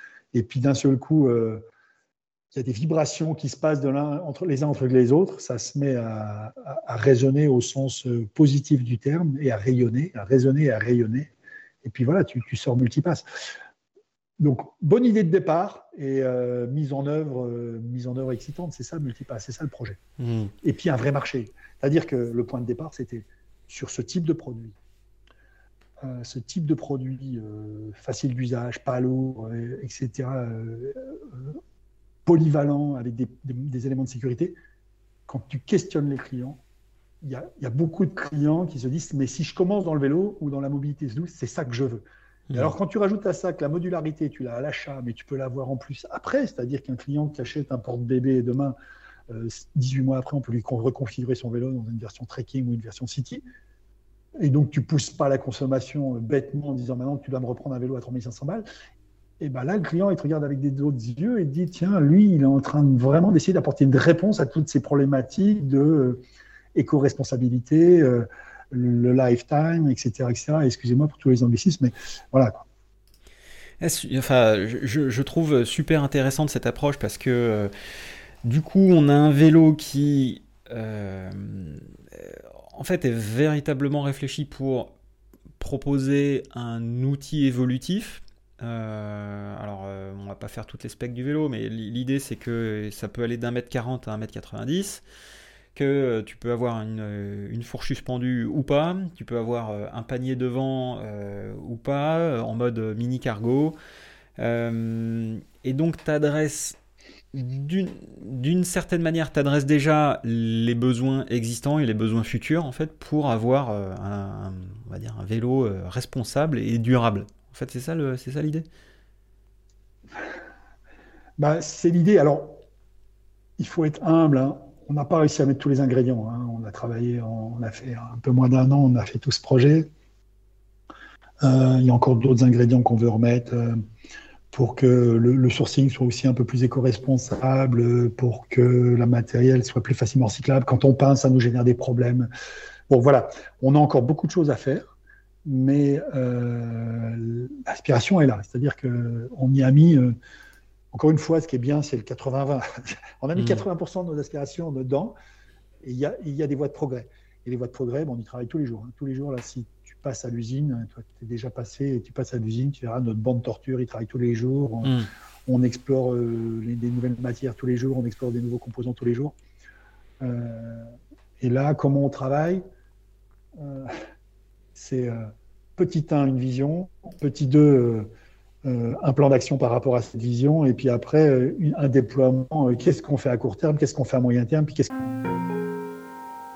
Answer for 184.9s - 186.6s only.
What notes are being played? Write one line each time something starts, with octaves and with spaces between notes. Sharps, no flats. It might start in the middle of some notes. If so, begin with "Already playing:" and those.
Already playing: C4
A#2
F3 A#4
G#4